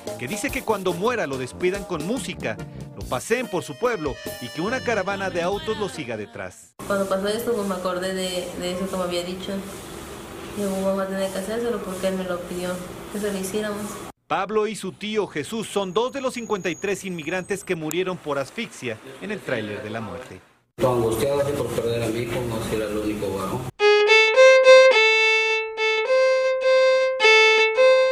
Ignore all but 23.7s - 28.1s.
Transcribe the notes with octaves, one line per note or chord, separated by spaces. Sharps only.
G#4
A4
C5
C5
A4
A4
C5
C5
A4
C5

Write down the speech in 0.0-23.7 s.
que dice que cuando muera lo despidan con música, lo paseen por su pueblo y que una caravana de autos lo siga detrás. Cuando pasó esto, pues me acordé de, de eso como había dicho. Digo, vamos a tener que hacérselo porque él me lo pidió, que se lo hiciéramos. Pablo y su tío Jesús son dos de los 53 inmigrantes que murieron por asfixia en el tráiler de la muerte. Angustiado por perder a mi hijo, no si era el único.